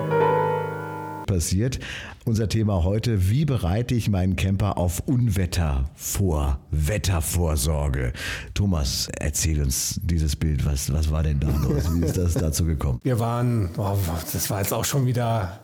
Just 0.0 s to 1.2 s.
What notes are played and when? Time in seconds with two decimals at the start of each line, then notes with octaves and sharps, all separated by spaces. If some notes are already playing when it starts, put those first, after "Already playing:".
Already playing: G#2 D#3 G3 B4 C#5
0.11 A#4
0.20 A4 B4